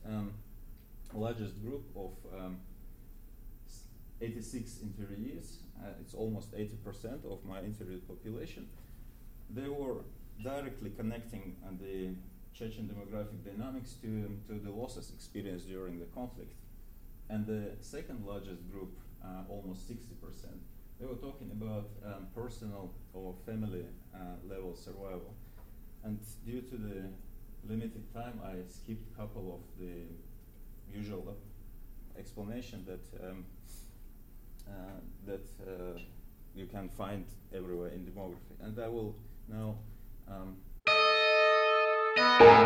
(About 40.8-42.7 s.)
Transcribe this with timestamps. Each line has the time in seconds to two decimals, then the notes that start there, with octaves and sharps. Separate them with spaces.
40.88 A4 D#5
42.17 B3 D#5
42.40 A2 A#4 G#5